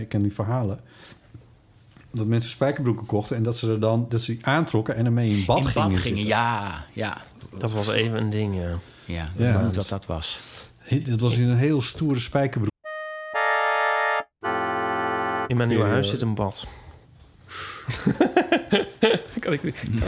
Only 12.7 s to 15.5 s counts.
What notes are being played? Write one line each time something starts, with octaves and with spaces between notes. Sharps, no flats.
D#5
A4 D5 D#5 F5 G#5 A#5
F2 A2 F4 G4 A4 F#6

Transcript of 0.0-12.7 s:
ik ken die verhalen. Dat mensen spijkerbroeken kochten en dat ze er dan dat ze die aantrokken en ermee in bad in gingen. bad gingen, ja, ja. Dat was even een ding, ja. Ja, Ja, ik weet niet dat- dat was. Dat was in een heel stoere spijkerbroek.